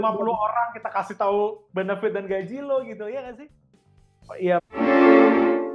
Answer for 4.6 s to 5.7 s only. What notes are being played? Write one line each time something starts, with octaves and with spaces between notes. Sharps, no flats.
A#3 C#4 D4 F4 G4 A4